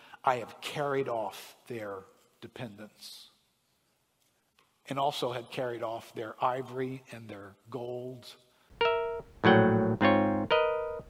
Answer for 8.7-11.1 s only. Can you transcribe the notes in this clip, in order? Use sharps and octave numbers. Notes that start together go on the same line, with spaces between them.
A#4 E5
A#1 A2 F#3 F#5 G5
G#2 C4 F4 C#5
A#4 B4 D#5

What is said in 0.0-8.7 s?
I have carried off their dependents and also had carried off their ivory and their gold.